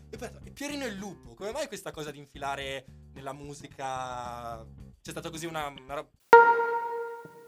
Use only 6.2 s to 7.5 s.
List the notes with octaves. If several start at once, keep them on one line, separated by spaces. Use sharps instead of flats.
A#4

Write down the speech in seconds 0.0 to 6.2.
E poi e Pierino il lupo. Come mai questa cosa di infilare nella musica? C'è stata così una, una